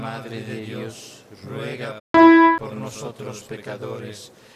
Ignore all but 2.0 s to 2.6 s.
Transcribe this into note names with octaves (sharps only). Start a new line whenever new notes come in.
E4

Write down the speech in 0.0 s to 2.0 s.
Madre de Dios, ruega